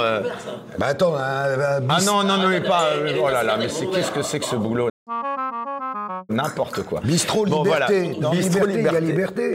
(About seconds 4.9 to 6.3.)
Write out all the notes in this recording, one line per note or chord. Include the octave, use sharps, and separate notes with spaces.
A#3
C#4
C4
A#3
C#4
C4
G#3
F#3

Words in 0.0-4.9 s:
euh, Bah attends, euh, Ah bis- non, non, non, mais pas. euh, oh là là, mais c'est qu'est-ce que c'est que ce boulot?